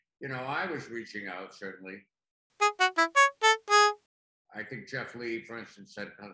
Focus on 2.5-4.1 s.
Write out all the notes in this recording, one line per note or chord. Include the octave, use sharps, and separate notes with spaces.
G#4
F#4
E4
C#5
A4
G#4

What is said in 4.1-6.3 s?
I think Jeff Lee, for instance, had